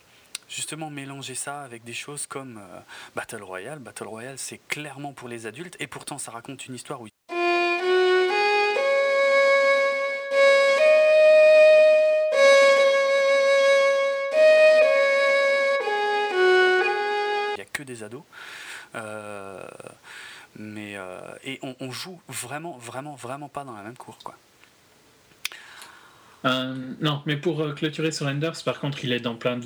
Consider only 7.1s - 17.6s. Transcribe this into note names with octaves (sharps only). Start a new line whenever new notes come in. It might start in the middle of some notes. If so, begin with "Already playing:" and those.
F4
F#4
G#4
C#5
C#5
D#5
C#5
C#5
D#5
C#5
G#4
F#4
G#4